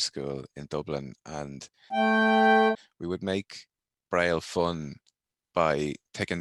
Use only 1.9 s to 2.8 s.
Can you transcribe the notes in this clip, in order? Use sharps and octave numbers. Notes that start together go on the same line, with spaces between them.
A3 G5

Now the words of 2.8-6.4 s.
we would make Braille fun by taking